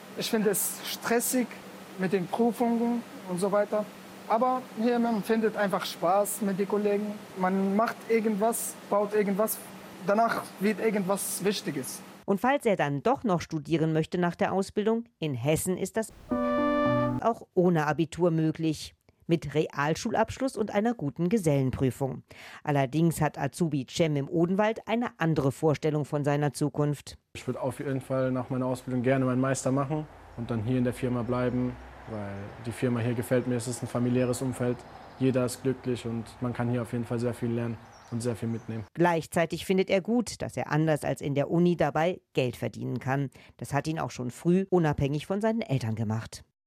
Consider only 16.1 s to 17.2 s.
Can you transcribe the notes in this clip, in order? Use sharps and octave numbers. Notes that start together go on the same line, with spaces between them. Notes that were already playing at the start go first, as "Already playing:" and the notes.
B3 D5
D4
B2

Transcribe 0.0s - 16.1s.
Ich finde es stressig mit den Prüfungen und so weiter. Aber hier, man findet einfach Spaß mit den Kollegen. Man macht irgendwas, baut irgendwas. Danach wird irgendwas Wichtiges. Und falls er dann doch noch studieren möchte nach der Ausbildung, in Hessen ist das